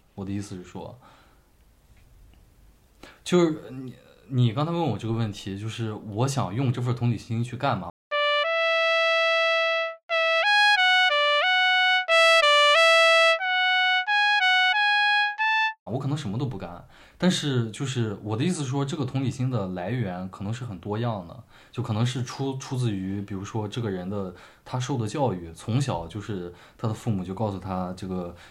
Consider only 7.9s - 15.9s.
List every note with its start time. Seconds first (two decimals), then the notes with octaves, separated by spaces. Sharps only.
8.12 D5
8.45 E5
10.11 E5
10.44 G#5
10.77 F#5
11.10 D5
11.43 F#5
12.09 E5
12.43 D5
12.76 E5
13.42 F#5
14.08 G#5
14.41 F#5
14.74 G#5
15.40 A5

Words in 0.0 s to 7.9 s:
我的意思是说，就是你你刚才问我这个问题，就是我想用这份同理心去干嘛？